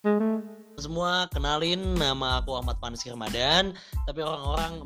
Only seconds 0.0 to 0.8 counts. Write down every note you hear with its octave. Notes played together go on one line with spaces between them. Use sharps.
G#3
A3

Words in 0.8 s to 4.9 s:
semua, kenalin nama aku Ahmad Panis Ramadan, tapi orang-orang